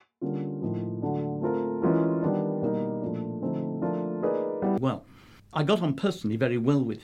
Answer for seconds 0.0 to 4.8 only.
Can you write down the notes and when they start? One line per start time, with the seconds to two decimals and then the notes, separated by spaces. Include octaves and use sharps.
0.21 D3 G3 A#3 C#4 F4
0.62 A2 F3 A#3 D#4
1.02 D3 F#3 A3 D4
1.41 A3 C4 F4 A#4
1.82 E3 G#3 C#4 F4 A#4
2.22 D#3 G3 B3 D4
2.62 B2 G3 A#3 D#4 G4
3.02 A#2 F3 A3 D4
3.42 D3 F3 A3 C4 D#4
3.82 F3 A3 D4 F4 A#4
4.22 A#3 D#4 G#4 B4 D5
4.62 G3 B3 E4